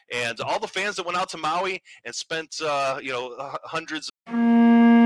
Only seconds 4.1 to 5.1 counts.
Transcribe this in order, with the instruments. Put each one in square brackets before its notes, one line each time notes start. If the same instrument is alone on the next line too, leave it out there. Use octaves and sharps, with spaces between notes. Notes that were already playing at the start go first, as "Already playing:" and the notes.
[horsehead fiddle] A#3